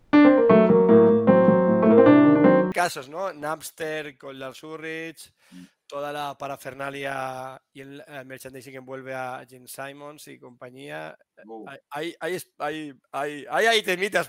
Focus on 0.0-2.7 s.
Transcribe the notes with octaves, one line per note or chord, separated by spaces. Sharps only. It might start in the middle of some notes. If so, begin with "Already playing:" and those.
D4
C4
A#3
F#3 A3
F#3 A#3
A2 A#3
A2
F#3 C4
F#3
A2
A3
A2 A#3
C4
C3 D4
D#3
D4
F#3 C4